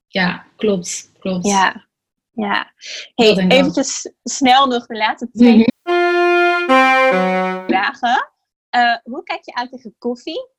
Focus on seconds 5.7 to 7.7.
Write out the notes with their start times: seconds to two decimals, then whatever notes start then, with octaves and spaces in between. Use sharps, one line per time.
5.87 F4
6.68 C4
7.11 F#3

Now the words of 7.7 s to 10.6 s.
vragen. Uh, hoe kijk je uit tegen koffie?